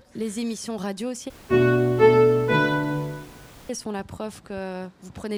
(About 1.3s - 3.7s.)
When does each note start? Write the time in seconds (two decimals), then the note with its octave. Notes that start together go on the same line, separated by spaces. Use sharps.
1.50 B2 A3 D4 F#4
1.99 B2 A3 D4 A4
2.48 D3 A3 F#4 B4